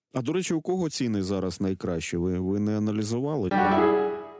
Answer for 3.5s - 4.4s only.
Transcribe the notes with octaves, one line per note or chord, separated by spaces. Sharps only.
G3
F#4
G3
E4
G#4